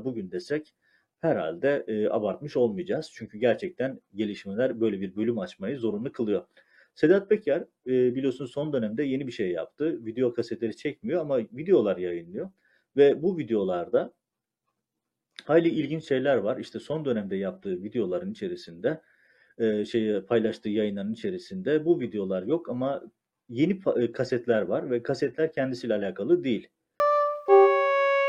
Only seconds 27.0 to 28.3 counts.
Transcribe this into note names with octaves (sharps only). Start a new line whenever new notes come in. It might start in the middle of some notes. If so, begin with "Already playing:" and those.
Already playing: D5
G4 C#5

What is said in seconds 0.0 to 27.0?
bugün desek herhalde e, abartmış olmayacağız. Çünkü gerçekten gelişmeler böyle bir bölüm açmayı zorunlu kılıyor. Sedat Peker e, biliyorsunuz son dönemde yeni bir şey yaptı. Video kasetleri çekmiyor ama videolar yayınlıyor. Ve bu videolarda hayli ilginç şeyler var. İşte son dönemde yaptığı videoların içerisinde e, şey paylaştığı yayınların içerisinde bu videolar yok ama yeni e, kasetler var ve kasetler kendisiyle alakalı değil.